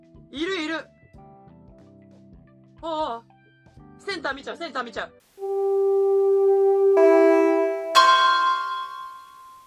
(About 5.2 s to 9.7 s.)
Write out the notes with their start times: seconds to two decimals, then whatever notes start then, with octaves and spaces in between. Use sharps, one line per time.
5.40 G4
6.97 E4
7.95 C6 C#6 F6 G6